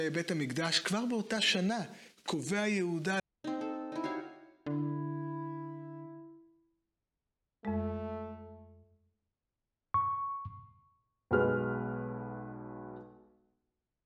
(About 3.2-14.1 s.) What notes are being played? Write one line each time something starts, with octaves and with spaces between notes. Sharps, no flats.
C4 D#4
A4
D#4 E4
F#4 G4 C#5 F5
D3 E4
F2 G#3 A3
C#6
B1 B2 G#3 B4 F6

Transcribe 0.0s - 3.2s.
אה, בית המקדש. כבר באותה שנה קובע יהודה